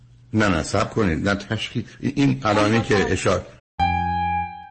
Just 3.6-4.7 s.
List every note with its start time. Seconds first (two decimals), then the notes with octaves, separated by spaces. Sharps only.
3.80 F2 G5 G#5